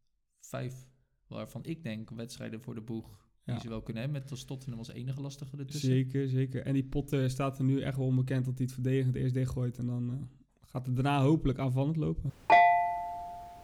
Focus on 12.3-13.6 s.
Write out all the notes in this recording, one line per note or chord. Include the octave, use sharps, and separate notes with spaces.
F5 A5